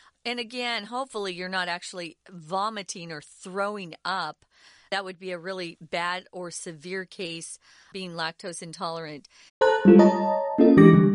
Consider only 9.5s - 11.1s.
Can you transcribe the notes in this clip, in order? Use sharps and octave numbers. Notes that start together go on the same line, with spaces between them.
A4 C5 A5 A#5 F#6
G3 G#3 F4 A4
C#5 D#5 A5 A#5
A#3 C#4 F4 A4 D#5
E3 G#3 D4 G4 D6 A#6
D3 G3